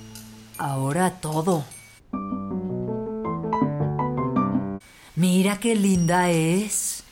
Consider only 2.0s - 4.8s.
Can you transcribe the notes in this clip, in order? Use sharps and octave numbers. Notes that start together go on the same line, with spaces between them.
G2 D6
G2
F#3
B2
A3
A3
E2 C6
A3
B5
D3
D2
B3 B5
C3 C6
G2 D6
G2